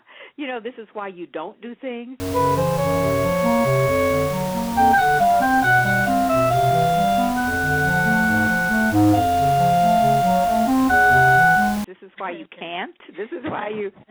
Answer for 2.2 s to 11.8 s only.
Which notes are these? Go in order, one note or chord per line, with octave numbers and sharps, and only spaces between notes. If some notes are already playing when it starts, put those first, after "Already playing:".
Already playing: F#2
C#3 B4
E3 C5
F#2 C#5
C3
F3
A#3
C3
F2
D3
F#3
A#3
F2 G5
G5
D3 F#5
G3 F5
C4 G5
B2 F#5
G3 F#5
C4 F5
B2 E5
C3 F5
E3
G3
B3
F2 F#5
D3
F3
A3
G#2
F3
A3
G#2
F2 F5
C#3
F3
A3
C#3
F#3
A3
C4
E2 F#5
C3
E3
G#3